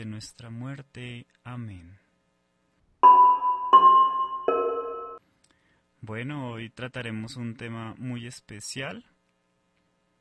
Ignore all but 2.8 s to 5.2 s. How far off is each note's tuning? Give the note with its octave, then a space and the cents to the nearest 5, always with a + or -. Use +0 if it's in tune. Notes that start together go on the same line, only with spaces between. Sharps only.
B5 +10
C6 +20
A#4 +5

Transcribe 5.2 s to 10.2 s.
Bueno, hoy trataremos un tema muy especial,